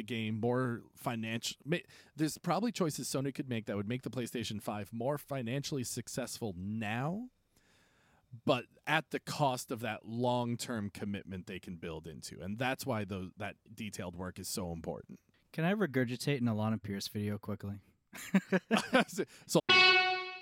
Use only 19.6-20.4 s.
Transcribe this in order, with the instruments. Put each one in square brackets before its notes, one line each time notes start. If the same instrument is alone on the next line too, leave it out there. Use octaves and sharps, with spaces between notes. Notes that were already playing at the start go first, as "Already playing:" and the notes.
[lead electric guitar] F#4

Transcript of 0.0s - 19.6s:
game more financial. There's probably choices Sony could make that would make the PlayStation 5 more financially successful now, but at the cost of that long term commitment they can build into. And that's why those, that detailed work is so important. Can I regurgitate an Alanah Pearce video quickly? so